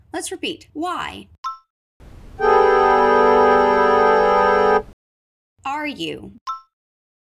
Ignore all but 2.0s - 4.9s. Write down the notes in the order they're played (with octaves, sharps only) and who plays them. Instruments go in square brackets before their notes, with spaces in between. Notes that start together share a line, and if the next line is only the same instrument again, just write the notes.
[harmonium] G3 B3 G#4 A4 G5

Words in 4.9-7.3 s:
are you